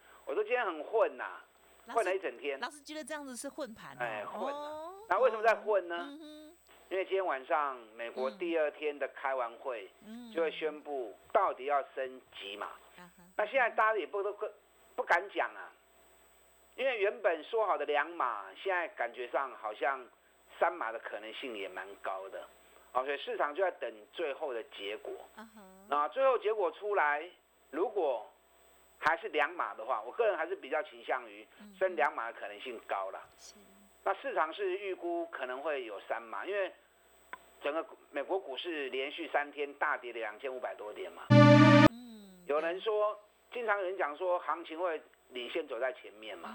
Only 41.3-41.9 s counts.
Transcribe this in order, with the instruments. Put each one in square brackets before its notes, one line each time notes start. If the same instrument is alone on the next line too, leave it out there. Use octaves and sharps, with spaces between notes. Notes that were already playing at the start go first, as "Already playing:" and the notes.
Already playing: [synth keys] B2 G#3 C4 [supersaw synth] D4 D5
[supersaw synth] D#4 D#5